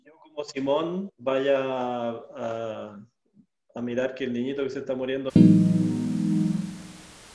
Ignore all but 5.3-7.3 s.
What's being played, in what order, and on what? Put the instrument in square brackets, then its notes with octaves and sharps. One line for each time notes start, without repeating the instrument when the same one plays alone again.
[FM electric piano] A2 E3 F#3 G#3 B3 D#4